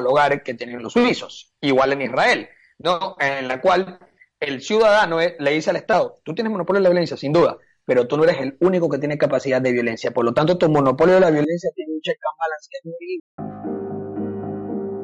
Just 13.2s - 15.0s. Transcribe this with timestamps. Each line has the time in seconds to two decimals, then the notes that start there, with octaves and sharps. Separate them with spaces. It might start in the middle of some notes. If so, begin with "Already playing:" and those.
13.38 G#1
13.63 G#2 G3 A#3
13.90 G#1
14.16 G#2 G3 A#3
14.43 G#1
14.68 G#2 G3 A#3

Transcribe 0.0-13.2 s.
al hogar que tienen los suizos, igual en Israel, ¿no? En la cual el ciudadano le dice al Estado, tú tienes monopolio de la violencia, sin duda, pero tú no eres el único que tiene capacidad de violencia. Por lo tanto, tu monopolio de la violencia tiene un check and balance que es